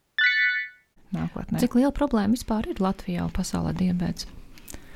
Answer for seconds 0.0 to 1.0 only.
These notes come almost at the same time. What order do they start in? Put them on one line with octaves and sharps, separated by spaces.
A6 F#6 B6 C#7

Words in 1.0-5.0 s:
nākotnē. Cik liela problēma vispār ir Latvijā un pasaulē diabēts?